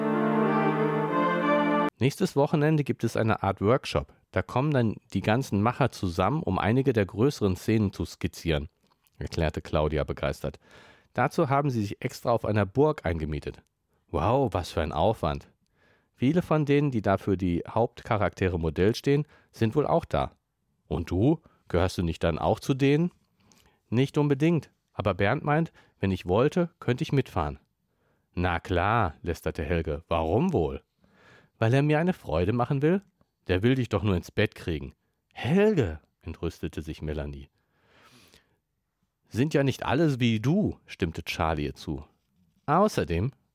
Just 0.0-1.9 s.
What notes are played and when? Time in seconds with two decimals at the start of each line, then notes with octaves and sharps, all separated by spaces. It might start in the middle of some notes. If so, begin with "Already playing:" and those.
Already playing: D#3 A3 D4
0.10 F4
0.43 G4
0.77 A4
1.10 F3 A3 D4 C5
1.44 D5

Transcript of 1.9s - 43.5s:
Nächstes Wochenende gibt es eine Art Workshop. Da kommen dann die ganzen Macher zusammen, um einige der größeren Szenen zu skizzieren, erklärte Claudia begeistert. Dazu haben sie sich extra auf einer Burg eingemietet. Wow, was für ein Aufwand. Viele von denen, die dafür die Hauptcharaktere Modell stehen, sind wohl auch da. Und du? Gehörst du nicht dann auch zu denen? Nicht unbedingt, aber Bernd meint, wenn ich wollte, könnte ich mitfahren. Na klar, lästerte Helge. Warum wohl? Weil er mir eine Freude machen will? Der will dich doch nur ins Bett kriegen. Helge, entrüstete sich Melanie. Sind ja nicht alles wie du, stimmte Charlie ihr zu. Außerdem,